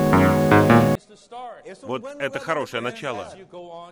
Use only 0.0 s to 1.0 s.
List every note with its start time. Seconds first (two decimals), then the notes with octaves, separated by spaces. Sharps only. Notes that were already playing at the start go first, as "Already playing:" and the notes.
Already playing: D#3 G#3 B3 F#4 C#5
0.13 F#2
0.51 G#2
0.70 A#2